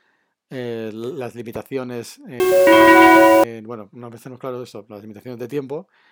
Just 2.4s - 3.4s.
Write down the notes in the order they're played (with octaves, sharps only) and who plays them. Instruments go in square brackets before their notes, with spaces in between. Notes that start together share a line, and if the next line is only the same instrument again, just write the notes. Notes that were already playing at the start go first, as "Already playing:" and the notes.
Already playing: [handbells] F#4
[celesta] C#5
[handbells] E4
[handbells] F#4 [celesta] B5
[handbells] E4
[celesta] F#5
[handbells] E4
[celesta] C#5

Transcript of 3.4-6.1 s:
bueno, una vez tenemos claro esto, las limitaciones de tiempo,